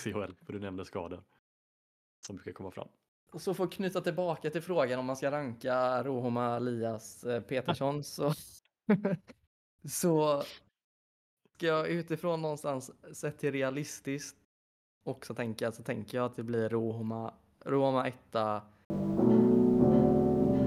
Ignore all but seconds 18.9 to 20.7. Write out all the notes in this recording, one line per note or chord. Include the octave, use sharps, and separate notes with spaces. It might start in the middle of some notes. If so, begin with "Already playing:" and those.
Already playing: G1 G2 E3
B1 B2 F#3 A3
E2 D3 A3 C4 F#4
E2 C3 G3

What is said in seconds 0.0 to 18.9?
CHL, för du nämnde skador. Som brukar komma fram. Och så för att knyta tillbaka till frågan om man ska ranka Rohoma, Elias, eh, Petersson så, så ska jag utifrån någonstans sett till realistiskt också tänka så tänker jag att det blir Rohoma, Rohoma etta,